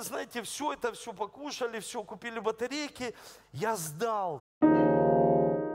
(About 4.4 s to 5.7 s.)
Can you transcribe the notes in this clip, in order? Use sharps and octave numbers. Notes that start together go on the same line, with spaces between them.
D#2 C#3 F3 D#4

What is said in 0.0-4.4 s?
знаете, все это, все покушали, все купили батарейки, я сдал.